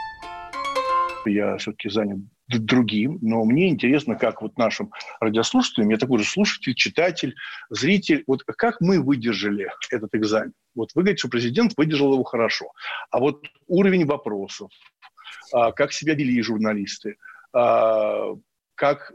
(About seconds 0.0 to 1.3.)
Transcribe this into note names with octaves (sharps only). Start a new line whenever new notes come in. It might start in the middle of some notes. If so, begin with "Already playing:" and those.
Already playing: A5
F4 A4
C#4 C6
C#6
C5 C6
F4 A4
E6